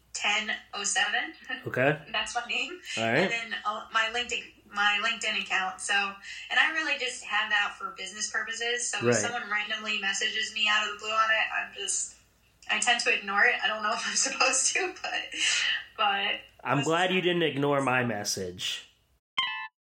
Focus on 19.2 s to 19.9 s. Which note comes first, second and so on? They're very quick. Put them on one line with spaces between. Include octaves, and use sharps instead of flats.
C6 B5 A5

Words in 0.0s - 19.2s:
ten oh seven. Okay. That's my name All and then uh, my LinkedIn my LinkedIn account. So, and I really just have that for business purposes. So Right. if someone randomly messages me out of the blue on it, I'm just I tend to ignore it. I don't know if I'm supposed to, but but I'm glad you didn't ignore my message.